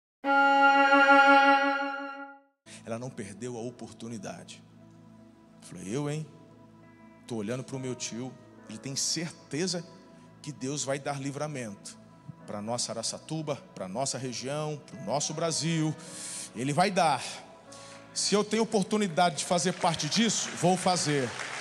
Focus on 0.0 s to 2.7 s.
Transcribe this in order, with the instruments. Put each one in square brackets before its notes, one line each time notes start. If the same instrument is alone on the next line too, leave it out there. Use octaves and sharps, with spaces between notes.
[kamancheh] C#4 F6